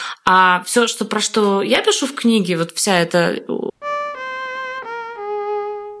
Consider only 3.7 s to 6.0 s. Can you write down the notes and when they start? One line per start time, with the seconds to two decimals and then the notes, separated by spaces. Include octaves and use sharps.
3.84 D5
4.17 C5
4.85 A#4
5.19 G#4